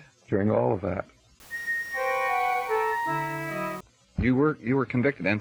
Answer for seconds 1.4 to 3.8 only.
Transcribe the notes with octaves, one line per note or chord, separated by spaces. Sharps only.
A#6
B4 C5 G5 C#6
F#5
A4 A#5
D3 E4
F#3 D#5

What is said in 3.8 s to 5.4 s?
You were you were convicted and